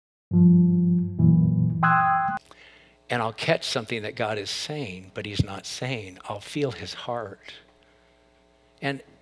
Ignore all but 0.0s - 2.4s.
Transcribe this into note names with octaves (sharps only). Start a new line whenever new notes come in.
G2 F3
F#2 A#2 E3
G5 C6 D#6 E6 F#6 G#6